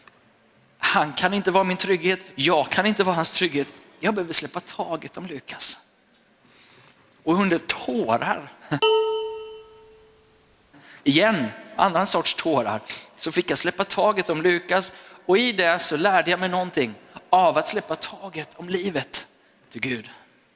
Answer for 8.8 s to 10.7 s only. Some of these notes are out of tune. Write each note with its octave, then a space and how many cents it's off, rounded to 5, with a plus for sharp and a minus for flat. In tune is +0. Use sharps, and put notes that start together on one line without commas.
A4 -15 A#5 -40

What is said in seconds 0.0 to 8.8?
Han kan inte vara min trygghet, jag kan inte vara hans trygghet. Jag behöver släppa taget om Lukas. Och under tårar,